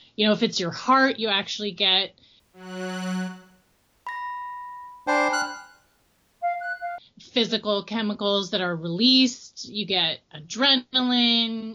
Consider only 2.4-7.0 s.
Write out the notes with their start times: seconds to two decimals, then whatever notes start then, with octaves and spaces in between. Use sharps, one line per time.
2.53 F#3 F#6
4.07 B5 A#6
5.07 D4 C5 G5 G#5 B5
5.33 F6 F#6
6.41 F5
6.58 F#6
6.80 F5